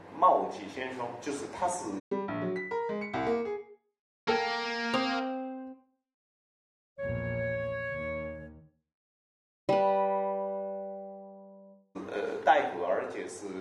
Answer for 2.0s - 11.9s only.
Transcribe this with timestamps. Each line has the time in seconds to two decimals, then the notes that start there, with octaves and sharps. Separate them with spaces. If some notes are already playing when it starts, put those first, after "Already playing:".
2.11 G3
2.28 A#1
2.42 F#3
2.56 B6
2.71 A#4
2.89 G#3
3.01 C#7
3.14 C2
3.26 A#3
3.45 G#4
4.28 A#3 A4 A#4 G5 G#6
4.94 C4 C5 D6 D#6 F7
6.99 A#1 E2 C#5
7.89 D#2
9.69 G3 B4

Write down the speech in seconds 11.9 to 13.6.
呃大夫，而且是